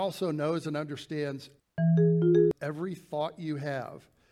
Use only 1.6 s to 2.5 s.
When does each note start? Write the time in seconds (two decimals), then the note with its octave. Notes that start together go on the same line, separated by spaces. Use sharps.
1.78 E3
1.97 G#4
2.22 F4
2.35 G#4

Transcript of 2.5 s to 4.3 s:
every thought you have